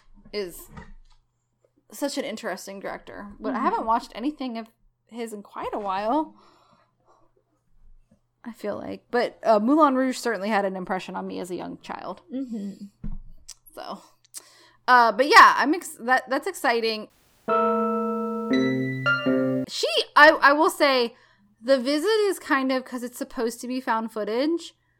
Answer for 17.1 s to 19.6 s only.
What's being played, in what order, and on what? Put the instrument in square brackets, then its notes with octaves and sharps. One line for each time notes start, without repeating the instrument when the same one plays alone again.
[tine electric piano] A3 A#4 E6
[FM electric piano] C3 B6
[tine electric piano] D5 [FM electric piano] F6
[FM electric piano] C3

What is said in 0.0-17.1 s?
is such an interesting director, but I haven't watched anything of his in quite a while. I feel like, but uh, Moulin Rouge certainly had an impression on me as a young child. hmm So, uh, but yeah, I'm ex- that that's exciting.